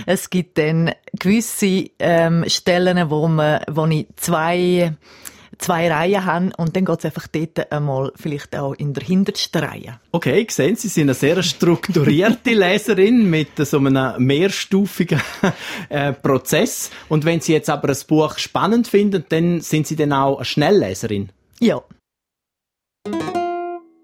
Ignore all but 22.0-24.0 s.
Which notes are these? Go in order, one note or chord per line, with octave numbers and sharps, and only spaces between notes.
G#3
E4
D#3
F#4
F4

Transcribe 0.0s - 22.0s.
Es gibt dann gewisse ähm, Stellen, wo, man, wo ich zwei zwei Reihen habe und dann geht's einfach dort einmal vielleicht auch in der hintersten Reihe. Okay, sehen Sie, Sie sind eine sehr strukturierte Leserin mit so einem mehrstufigen äh, Prozess. Und wenn Sie jetzt aber ein Buch spannend finden, dann sind Sie dann auch eine Schnellleserin? Ja.